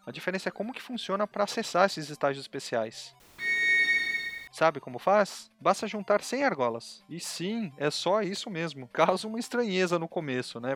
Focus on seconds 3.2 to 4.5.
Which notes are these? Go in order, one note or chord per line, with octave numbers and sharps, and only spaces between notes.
A#6 C#7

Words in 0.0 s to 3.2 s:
A diferença é como que funciona para acessar esses estágios especiais.